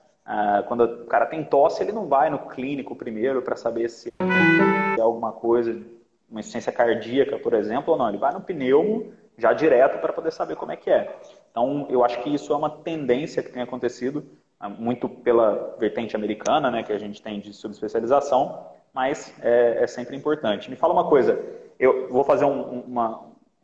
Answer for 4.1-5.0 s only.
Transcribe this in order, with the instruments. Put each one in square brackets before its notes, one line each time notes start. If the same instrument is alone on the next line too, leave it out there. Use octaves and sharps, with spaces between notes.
[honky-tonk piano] F#3
[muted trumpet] B4
[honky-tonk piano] F#3
E3
[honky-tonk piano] G3 [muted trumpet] A4